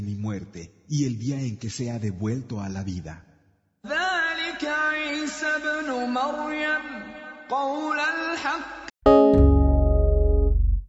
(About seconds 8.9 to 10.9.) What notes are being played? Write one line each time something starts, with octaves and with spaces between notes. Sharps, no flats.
A3 C#4 G#4 D#5
F#1 C#2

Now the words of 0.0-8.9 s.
mi muerte y el día en que sea devuelto a la vida. ذلك عيسى ابن مريم قول الحق